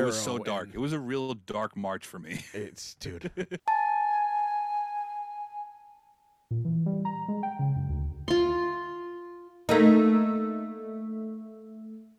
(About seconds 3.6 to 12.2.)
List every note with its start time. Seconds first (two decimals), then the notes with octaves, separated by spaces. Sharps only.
3.68 G#5 A5
6.51 A#2
6.65 E3
6.86 G3
7.05 A#5
7.28 G#3
7.43 G5
7.59 C#3
7.76 F#2
7.89 D2
8.28 F4 C6
9.69 A3 A#3 D#4